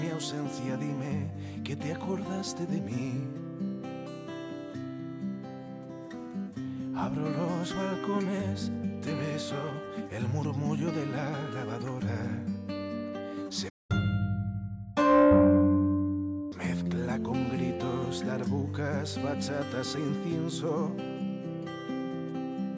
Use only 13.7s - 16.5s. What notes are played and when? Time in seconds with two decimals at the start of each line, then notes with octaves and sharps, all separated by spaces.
13.91 A1 G2 D#3 F5
14.97 D4 C5
15.31 F#2 G3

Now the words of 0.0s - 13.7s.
mi ausencia? Dime que te acordaste de mí. Abro los balcones, te beso, el murmullo de la lavadora. Se